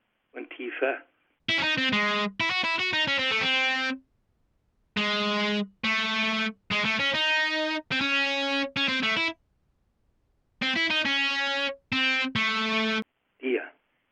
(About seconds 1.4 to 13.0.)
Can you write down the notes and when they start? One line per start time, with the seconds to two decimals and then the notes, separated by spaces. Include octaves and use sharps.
1.49 E4
1.58 C#4
1.63 D#4
1.78 C4
1.93 G#3
2.40 E4
2.51 F#4
2.64 E4
2.80 F#4
2.93 D#4
3.08 C#4
3.19 C4
3.31 A3
3.41 C4
4.97 G#3
5.84 A3
6.71 G#3
6.85 A3
6.99 C#4
7.14 D#4
7.92 C4
8.01 C#4
8.77 C#4
8.88 C4
9.03 A3
9.16 E4
10.63 C4
10.76 E4
10.91 D#4
11.06 C#4
11.92 C4
12.36 A3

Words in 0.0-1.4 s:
und tiefer